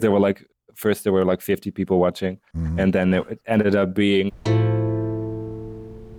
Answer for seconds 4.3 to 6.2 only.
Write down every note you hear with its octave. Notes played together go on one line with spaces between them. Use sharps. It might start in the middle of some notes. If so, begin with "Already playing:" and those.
A2 F3 A3 E4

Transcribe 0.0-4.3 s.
there were like first there were like 50 people watching, Mhm. and then it ended up being